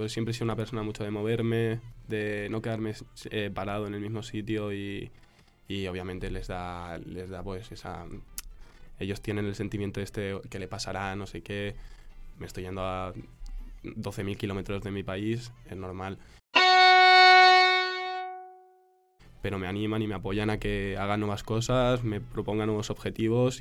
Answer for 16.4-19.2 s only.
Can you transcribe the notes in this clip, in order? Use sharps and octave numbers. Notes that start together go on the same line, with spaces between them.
F#4 F#5